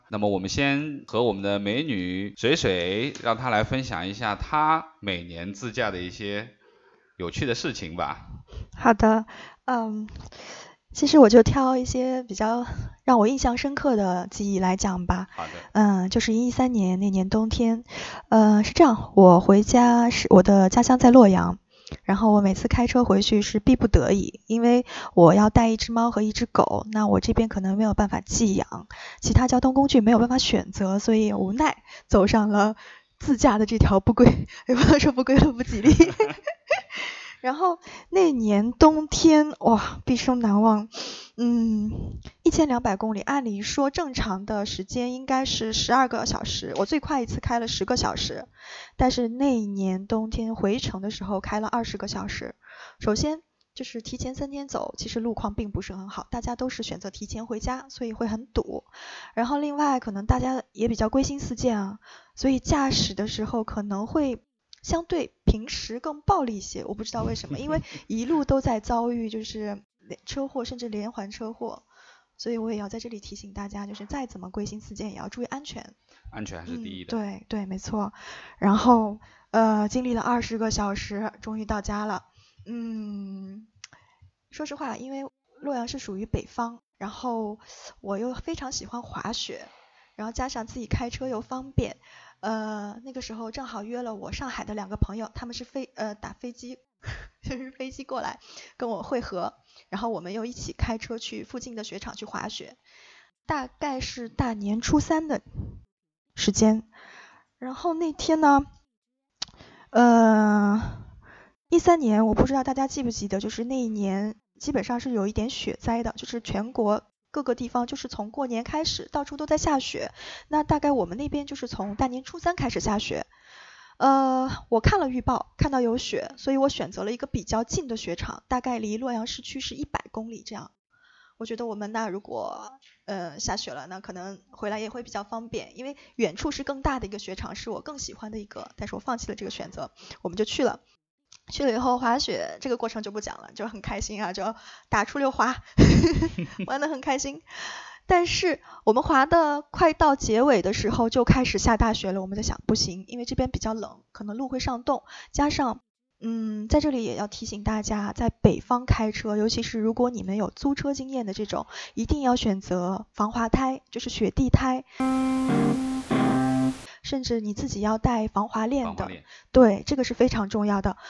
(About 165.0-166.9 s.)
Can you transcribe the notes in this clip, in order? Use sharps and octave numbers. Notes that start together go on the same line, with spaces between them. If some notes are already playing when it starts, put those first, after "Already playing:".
Already playing: C4
D3 G3 A#3
A2 C3 E3 G#3 C4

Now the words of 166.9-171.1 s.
甚至你自己要带防滑链的，对，这个是非常重要的。